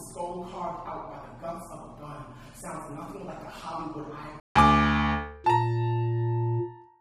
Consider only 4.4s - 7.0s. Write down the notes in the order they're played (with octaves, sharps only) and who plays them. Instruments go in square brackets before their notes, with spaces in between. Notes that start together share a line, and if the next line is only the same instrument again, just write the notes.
[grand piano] D2 G#5 D6
[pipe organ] A#2 [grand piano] A5 A#5